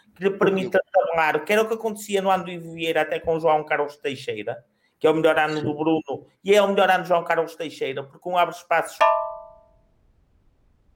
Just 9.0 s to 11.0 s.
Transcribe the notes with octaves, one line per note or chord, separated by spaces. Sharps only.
D#5 E5 A5 B5 C6 D6